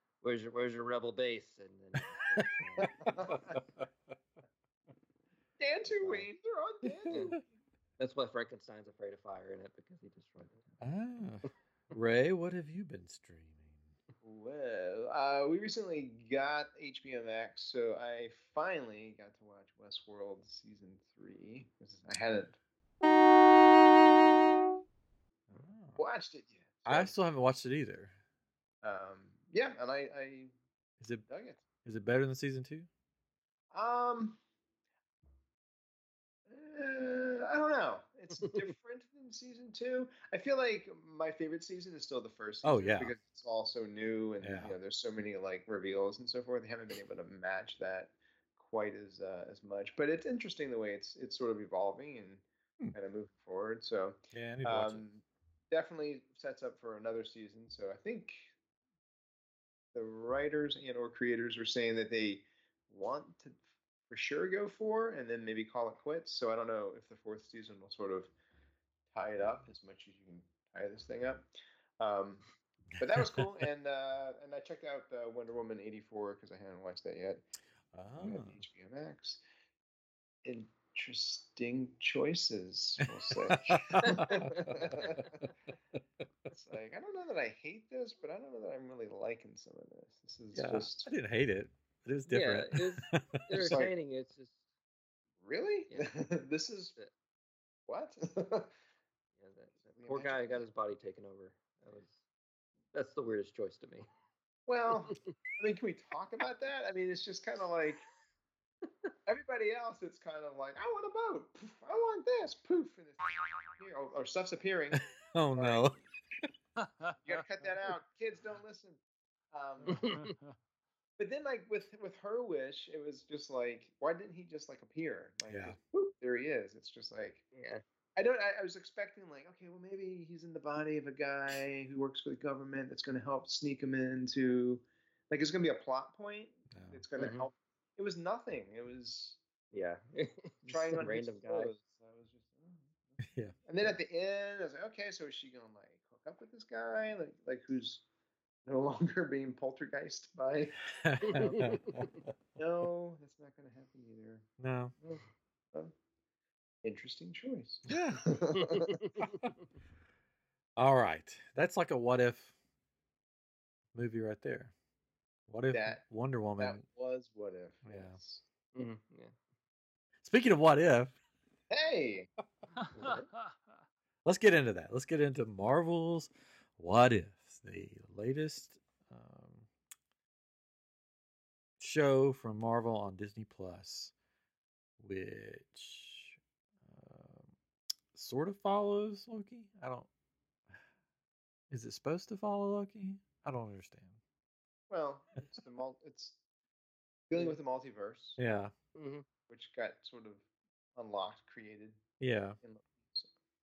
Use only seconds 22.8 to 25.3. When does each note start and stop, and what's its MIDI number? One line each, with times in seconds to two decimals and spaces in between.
23.03 24.79 63
23.03 24.77 66